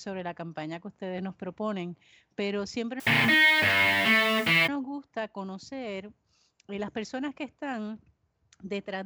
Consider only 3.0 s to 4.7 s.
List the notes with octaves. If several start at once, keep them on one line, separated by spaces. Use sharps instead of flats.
A#2 D3
D#4
G2
A3
E3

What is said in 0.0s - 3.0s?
sobre la campaña que ustedes nos proponen, pero siempre